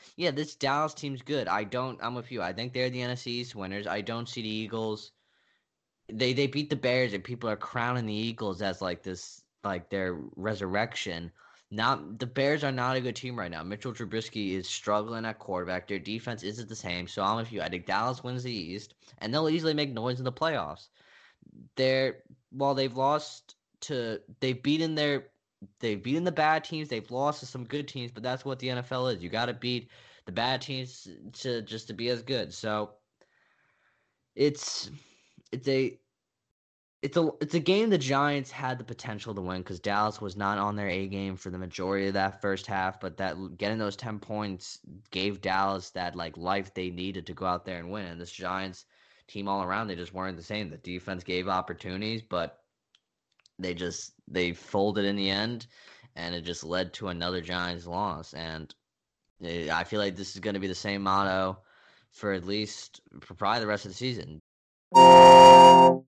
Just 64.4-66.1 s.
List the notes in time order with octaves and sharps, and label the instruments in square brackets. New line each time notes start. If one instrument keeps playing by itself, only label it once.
[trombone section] C3 F3 [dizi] A#5